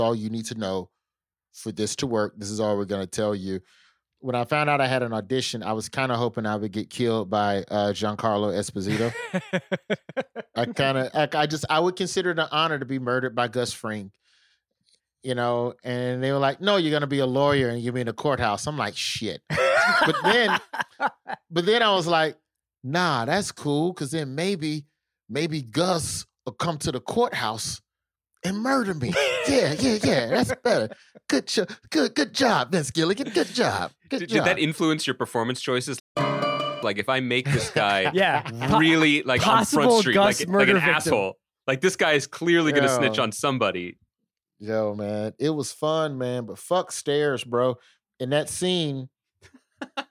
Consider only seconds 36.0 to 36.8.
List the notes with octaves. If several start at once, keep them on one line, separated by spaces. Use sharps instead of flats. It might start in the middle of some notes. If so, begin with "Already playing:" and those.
F2 C#3 G#3 D5
D5
D5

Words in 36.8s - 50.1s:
Like, if I make this guy Yeah. really like on possible Front Street, Gus like, like an victim. asshole, like this guy is clearly going to Yeah. snitch on somebody. Yo, man, it was fun, man. But fuck stairs, bro. In that scene,